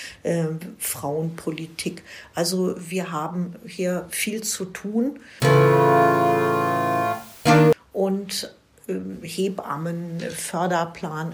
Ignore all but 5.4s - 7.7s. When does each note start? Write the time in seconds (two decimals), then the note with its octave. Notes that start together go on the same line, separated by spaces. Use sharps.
5.42 A2 C#3 E3 A3 F4
7.45 D#3 A#3 D4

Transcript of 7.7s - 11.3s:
und äh, Hebammen, Förderplan.